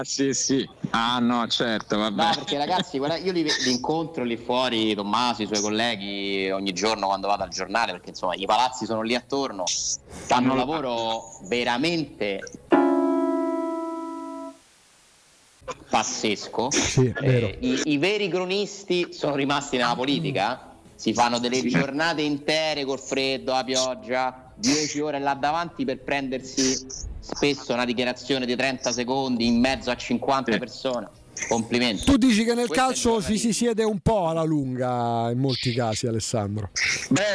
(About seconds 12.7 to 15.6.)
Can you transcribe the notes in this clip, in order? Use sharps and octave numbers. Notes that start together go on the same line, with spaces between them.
C#4 D4 E4 F4 D5